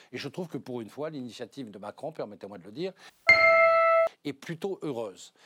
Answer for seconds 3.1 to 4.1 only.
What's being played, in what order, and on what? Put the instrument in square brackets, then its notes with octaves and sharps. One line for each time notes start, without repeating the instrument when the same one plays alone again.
[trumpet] E5 [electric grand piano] C7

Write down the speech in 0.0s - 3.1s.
Et je trouve que pour une fois, l'initiative de Macron, permettez-moi de le dire,